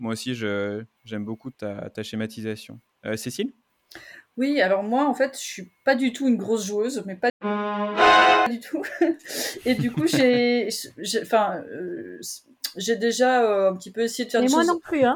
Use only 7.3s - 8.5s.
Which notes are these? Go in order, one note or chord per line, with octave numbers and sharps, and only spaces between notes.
G#3
E4 F4 G#4 C5 D#5 F#5